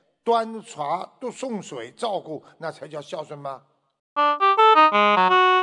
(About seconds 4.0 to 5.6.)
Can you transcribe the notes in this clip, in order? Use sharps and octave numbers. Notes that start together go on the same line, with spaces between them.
D4
G4
A4
D#4
G#3
F#3
F#4